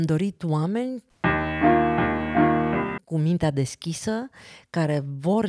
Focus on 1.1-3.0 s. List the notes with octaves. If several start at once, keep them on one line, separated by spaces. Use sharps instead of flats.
D#2
D#3 A#3 F4
D#2
D#3 A#3 F4
C2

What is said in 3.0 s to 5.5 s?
cu mintea deschisă care vor